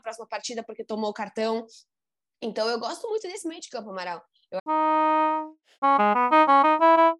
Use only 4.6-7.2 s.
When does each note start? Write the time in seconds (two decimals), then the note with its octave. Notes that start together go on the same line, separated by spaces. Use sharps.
4.68 D#4
5.83 C#4
5.99 G#3
6.15 B3
6.32 D#4
6.48 C#4
6.64 D#4
6.81 E4
6.97 E4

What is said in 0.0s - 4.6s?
próxima partida porque tomou o cartão. Então, eu gosto muito desse meio de campo, Amaral. Eu